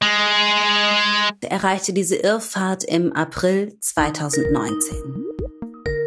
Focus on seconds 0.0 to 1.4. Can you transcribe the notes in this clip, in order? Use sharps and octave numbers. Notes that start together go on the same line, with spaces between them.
G#3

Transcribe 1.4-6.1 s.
erreichte diese Irrfahrt im April 2019.